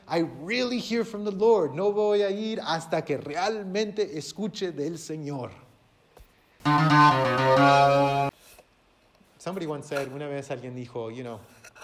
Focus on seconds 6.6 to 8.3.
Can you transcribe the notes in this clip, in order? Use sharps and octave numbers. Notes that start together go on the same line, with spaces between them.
D3
D#3
D3
C3
B2
C3
C#3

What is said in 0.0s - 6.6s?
I really hear from the Lord. No voy a ir hasta que realmente escuche del Señor.